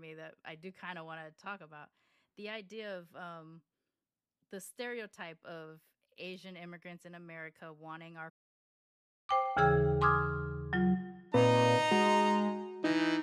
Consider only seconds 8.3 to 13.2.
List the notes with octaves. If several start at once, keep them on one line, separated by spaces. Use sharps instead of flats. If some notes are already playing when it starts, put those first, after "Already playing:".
C5 G5 D6
D#2 C#3 E3 G#4 E6 G#6
G#5 C6 D6 D#6 F6 G#6
F#3 F4
A#2 C4 D#4 B4 A#5
G#3 F#4
E3 D#4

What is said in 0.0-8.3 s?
me that i do kind of want to talk about. The idea of um the stereotype of Asian immigrants in America wanting our